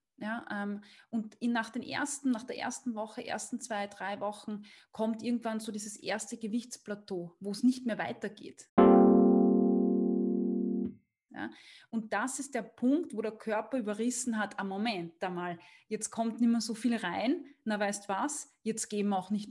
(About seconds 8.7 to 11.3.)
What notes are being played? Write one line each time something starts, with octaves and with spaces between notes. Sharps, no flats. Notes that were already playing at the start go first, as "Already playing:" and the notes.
G3 A#3 C4 F4 G4 A4